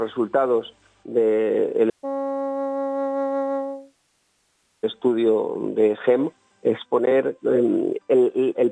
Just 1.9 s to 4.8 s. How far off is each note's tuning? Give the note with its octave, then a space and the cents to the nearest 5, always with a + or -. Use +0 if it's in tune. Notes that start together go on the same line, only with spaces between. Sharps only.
C#4 -20